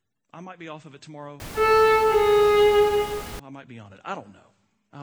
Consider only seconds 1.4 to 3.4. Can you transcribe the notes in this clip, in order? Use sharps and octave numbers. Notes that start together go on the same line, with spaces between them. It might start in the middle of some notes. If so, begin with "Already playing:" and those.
A4
G#4